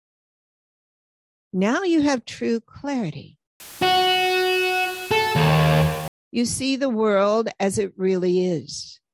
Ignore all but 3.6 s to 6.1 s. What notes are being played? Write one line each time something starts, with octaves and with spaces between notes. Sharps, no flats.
F#4
A4
D#2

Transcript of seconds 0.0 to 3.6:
Now you have true clarity.